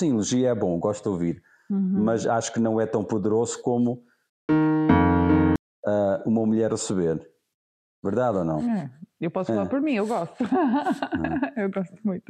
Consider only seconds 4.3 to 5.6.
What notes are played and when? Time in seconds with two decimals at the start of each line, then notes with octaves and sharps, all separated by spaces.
4.49 D#3
4.89 F2
5.29 D#3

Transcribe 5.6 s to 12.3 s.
ah, uma mulher receber. Verdade ou não? É, eu posso falar É. por mim, eu gosto. eu gosto muito.